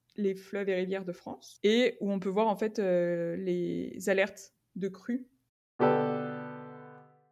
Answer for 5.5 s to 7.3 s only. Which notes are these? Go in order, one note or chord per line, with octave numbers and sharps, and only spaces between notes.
B2 D3 G4 A4 B4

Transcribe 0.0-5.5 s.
les fleuves et rivières de France et où on peut voir en fait les alertes de crue